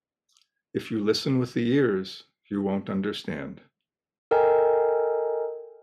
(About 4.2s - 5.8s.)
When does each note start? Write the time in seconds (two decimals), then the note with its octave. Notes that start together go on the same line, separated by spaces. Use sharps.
4.31 A4 A#4 D#5 G5 G#5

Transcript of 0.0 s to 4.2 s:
If you listen with the ears, you won't understand.